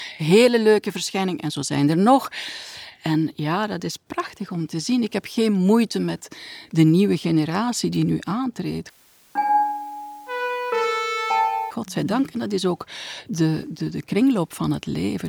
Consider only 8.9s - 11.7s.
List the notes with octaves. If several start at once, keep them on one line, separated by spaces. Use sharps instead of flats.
D4 G#5
B4
A4 A#4
G5 A5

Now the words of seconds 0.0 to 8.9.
hele leuke verschijning, en zo zijn er nog. En ja, dat is prachtig om te zien. Ik heb geen moeite met de nieuwe generatie die nu aantreedt.